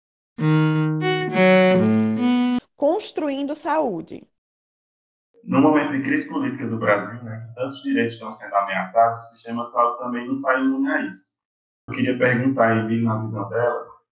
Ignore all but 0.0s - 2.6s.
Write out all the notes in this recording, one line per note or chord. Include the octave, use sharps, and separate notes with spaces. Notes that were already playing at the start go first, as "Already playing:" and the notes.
D#3
F#4
F#3
A2
B3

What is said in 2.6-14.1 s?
construindo saúde. No momento de crise política do Brasil, né, que tantos direitos estão sendo ameaçados, o sistema de saúde também não está imune a isso. Eu queria perguntar a Emília, na visão dela,